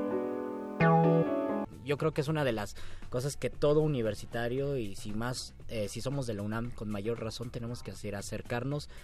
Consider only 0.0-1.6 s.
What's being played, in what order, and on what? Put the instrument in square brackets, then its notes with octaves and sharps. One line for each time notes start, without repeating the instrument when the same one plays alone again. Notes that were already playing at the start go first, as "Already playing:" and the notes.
Already playing: [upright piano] G#3 B3 D4
D4 F#4
[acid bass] E3 [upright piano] E4 G#4
[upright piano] D4 F#4
C#4 E4
G#3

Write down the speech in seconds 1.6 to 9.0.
yo creo que es una de las cosas que todo universitario y si más eh, si somos de la UNAM con mayor razón tenemos que hacer acercarnos